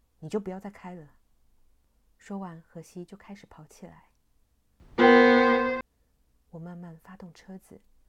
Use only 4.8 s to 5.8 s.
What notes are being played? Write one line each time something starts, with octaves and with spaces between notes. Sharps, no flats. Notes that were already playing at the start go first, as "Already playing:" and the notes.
B3 F4 A#4 C5 G5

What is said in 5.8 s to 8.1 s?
我慢慢发动车子，